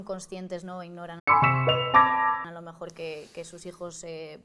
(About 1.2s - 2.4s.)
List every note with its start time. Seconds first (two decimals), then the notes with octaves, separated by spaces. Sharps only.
1.27 G#5 B5 C6 D6 E6 C#7
1.42 C3 C#6 E6 B6 E7
1.67 B4 D#5 F7
1.94 A5 B5 D6 E6 G#6 A#6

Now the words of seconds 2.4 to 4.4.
a lo mejor que, sus hijos eh,